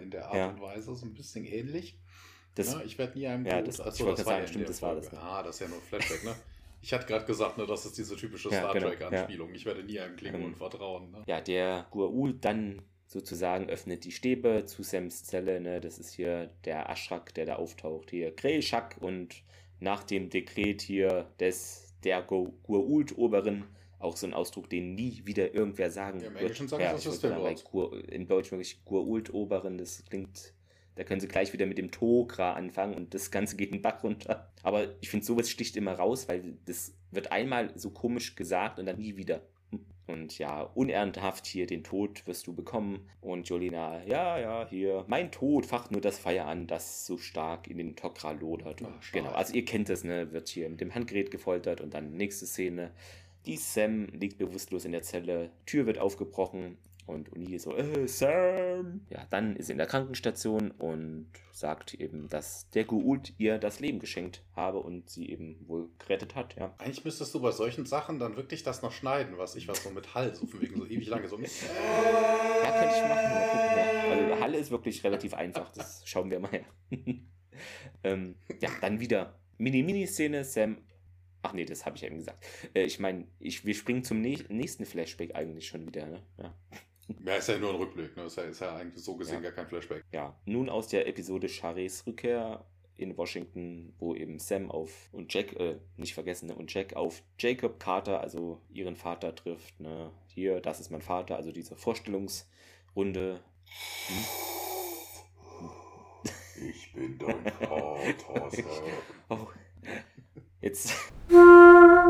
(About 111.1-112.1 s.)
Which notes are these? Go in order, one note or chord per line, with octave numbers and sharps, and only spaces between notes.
F4